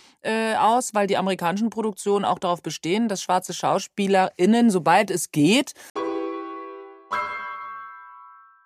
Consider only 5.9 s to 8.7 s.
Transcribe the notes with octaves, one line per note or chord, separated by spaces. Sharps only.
E4 G4 B4 C#6
B5 C#6 E6 G6 C7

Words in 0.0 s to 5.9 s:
äh, aus, weil die amerikanischen Produktionen auch darauf bestehen, dass schwarze SchauspielerInnen, sobald es geht,